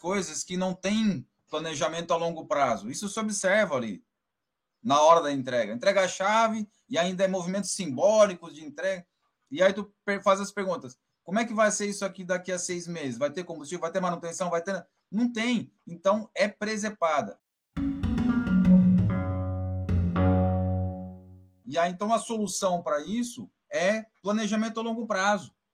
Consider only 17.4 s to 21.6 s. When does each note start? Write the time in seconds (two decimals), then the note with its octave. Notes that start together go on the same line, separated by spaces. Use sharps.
17.77 C#4
18.03 B3
18.18 B3
18.29 A#3
18.47 F#3
18.65 F#3
18.82 G#2
18.98 G#2
19.09 F#2
19.89 F2
20.16 F#2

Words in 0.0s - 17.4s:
coisas que não tem planejamento a longo prazo. Isso se observa ali na hora da entrega. Entrega a chave e ainda é movimentos simbólicos de entrega. E aí tu faz as perguntas. Como é que vai ser isso aqui daqui a seis meses? Vai ter combustível? Vai ter manutenção? Vai ter... Não tem. Então, é presepada.